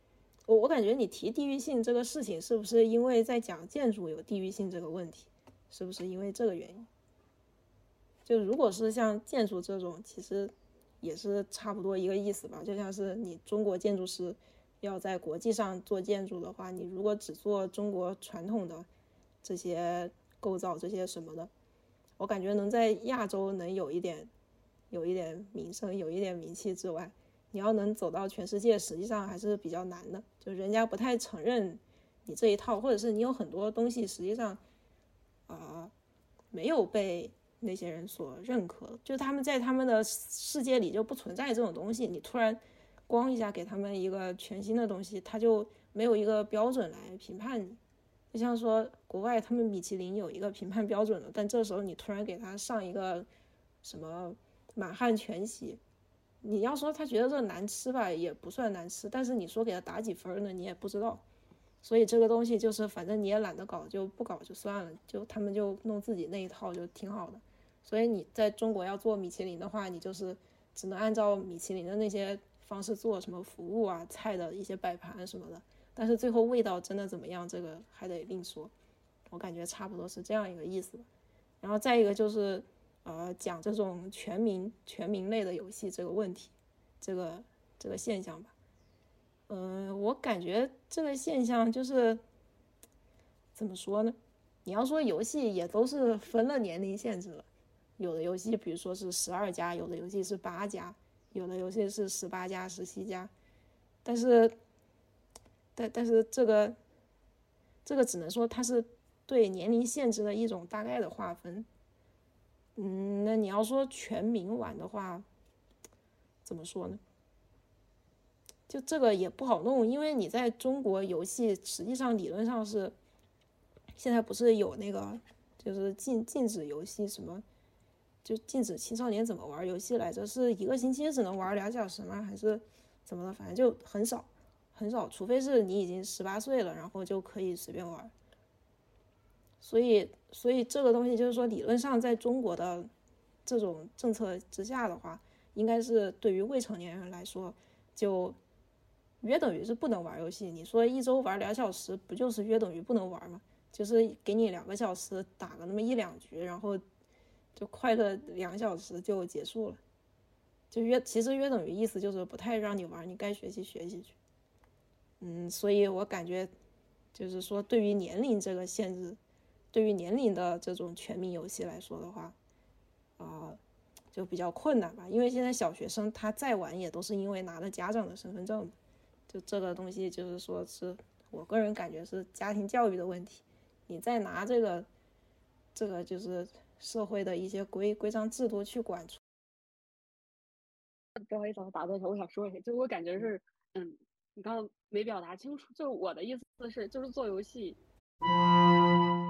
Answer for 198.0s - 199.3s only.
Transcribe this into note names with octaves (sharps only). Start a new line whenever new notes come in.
F3 B5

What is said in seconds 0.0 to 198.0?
我，我感觉你提地域性这个事情，是不是因为在讲建筑有地域性这个问题？是不是因为这个原因？就如果是像建筑这种，其实也是差不多一个意思吧。就像是你中国建筑师要在国际上做建筑的话，你如果只做中国传统的。这些构造，这些什么的，我感觉能在亚洲能有一点，有一点名声，有一点名气之外，你要能走到全世界，实际上还是比较难的。就人家不太承认你这一套，或者是你有很多东西，实际上啊没有被那些人所认可，就他们在他们的世界里就不存在这种东西。你突然光一下给他们一个全新的东西，他就没有一个标准来评判你。就像说国外他们米其林有一个评判标准的，但这时候你突然给他上一个什么满汉全席，你要说他觉得这难吃吧，也不算难吃，但是你说给他打几分呢，你也不知道。所以这个东西就是反正你也懒得搞，就不搞就算了，就他们就弄自己那一套就挺好的。所以你在中国要做米其林的话，你就是只能按照米其林的那些方式做，什么服务啊、菜的一些摆盘什么的。但是最后味道真的怎么样？这个还得另说。我感觉差不多是这样一个意思。然后再一个就是，呃，讲这种全民全民类的游戏这个问题，这个这个现象吧。嗯，我感觉这个现象就是怎么说呢？你要说游戏也都是分了年龄限制了，有的游戏比如说是十二加，有的游戏是八加，有的游戏是十八加、十七加，但是。但但是这个，这个只能说它是对年龄限制的一种大概的划分。嗯，那你要说全民玩的话，怎么说呢？就这个也不好弄，因为你在中国游戏实际上理论上是，现在不是有那个就是禁禁止游戏什么，就禁止青少年怎么玩游戏来着？是一个星期只能玩两小时吗？还是怎么的？反正就很少。很少，除非是你已经十八岁了，然后就可以随便玩。所以，所以这个东西就是说，理论上在中国的这种政策之下的话，应该是对于未成年人来说，就约等于是不能玩游戏。你说一周玩两小时，不就是约等于不能玩吗？就是给你两个小时打个那么一两局，然后就快乐两小时就结束了，就约其实约等于意思就是不太让你玩，你该学习学习去。嗯，所以我感觉，就是说，对于年龄这个限制，对于年龄的这种全民游戏来说的话，啊，就比较困难吧。因为现在小学生他再玩也都是因为拿了家长的身份证，就这个东西就是说是我个人感觉是家庭教育的问题。你再拿这个，这个就是社会的一些规规章制度去管。不好意思，我打断一下，我想说一下，就我感觉是，嗯。你刚刚没表达清楚，就是我的意思是，就是做游戏，